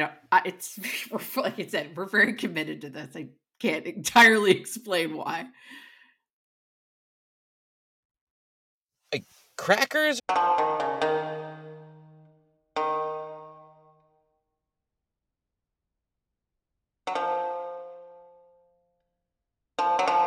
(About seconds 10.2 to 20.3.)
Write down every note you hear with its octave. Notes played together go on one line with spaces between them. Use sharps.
F#3
F3
D#3
C#3
D#3
D#3
F#3
F3
F3
F#3
F3